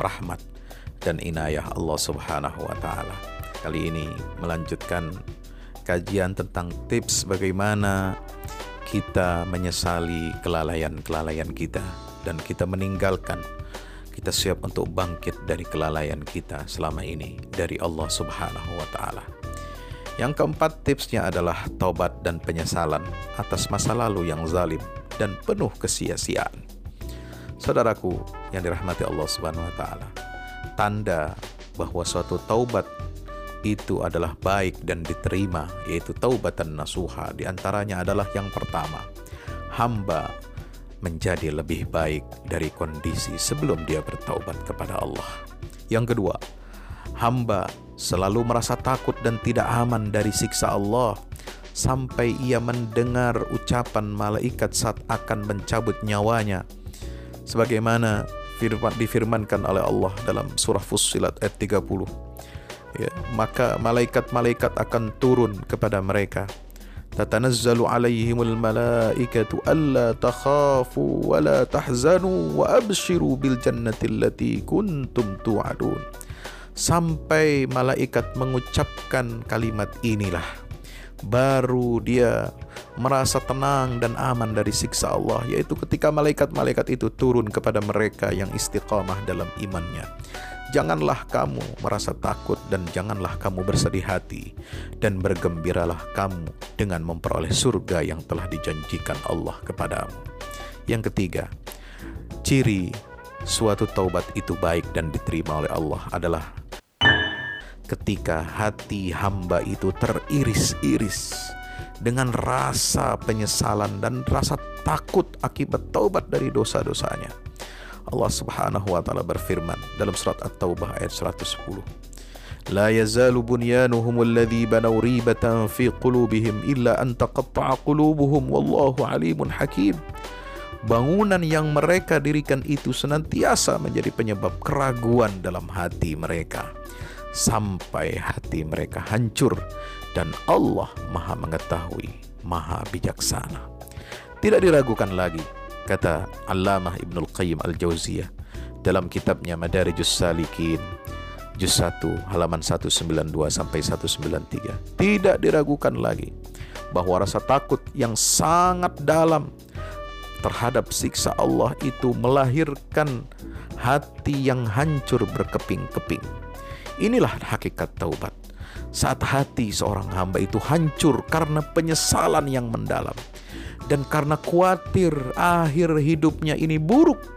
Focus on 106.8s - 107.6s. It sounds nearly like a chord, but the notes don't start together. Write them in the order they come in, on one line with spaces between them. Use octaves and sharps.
F#7 A6 G#6